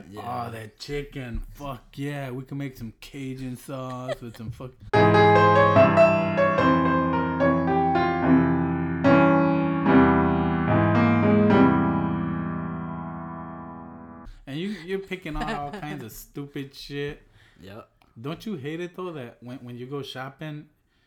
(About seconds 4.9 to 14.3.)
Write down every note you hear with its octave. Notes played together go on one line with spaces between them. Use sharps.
G#2 E3 G#4
G#4
C5
C#5
G2 E3 E5
E5
C#5
F2 E3 C5
C5
A#4
F2 E3 C#5
G4
F4
F2 C3 E3
G2 E3 C#4
E2 C3 E3 G3
G#2 E3
A#3
G#3
E2 C3 E3 G3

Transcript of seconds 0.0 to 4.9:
like, oh that chicken, fuck yeah, we can make some Cajun sauce with some fuck,